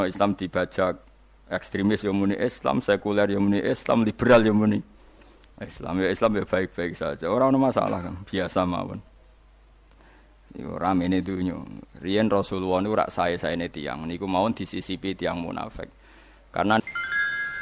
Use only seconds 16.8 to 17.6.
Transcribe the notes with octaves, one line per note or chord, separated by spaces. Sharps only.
C7
F6
G6
G#6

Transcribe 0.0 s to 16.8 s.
Islam dibajak ekstremis ya muni Islam, sekuler ya muni Islam, liberal ya muni Islam. Ya Islam ya baik-baik saja. Orang ono masalah kan, biasa mawon. Yo rame ini dunya. Riyen Rasulullah niku rak saya ini tiang niku mawon disisipi tiang munafik. Karena